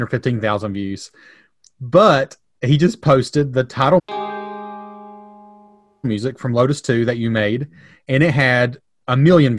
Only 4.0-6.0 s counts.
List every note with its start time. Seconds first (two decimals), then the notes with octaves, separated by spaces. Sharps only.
4.09 G#3 G4 G#4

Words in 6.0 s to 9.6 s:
music from Lotus 2 that you made, and it had a million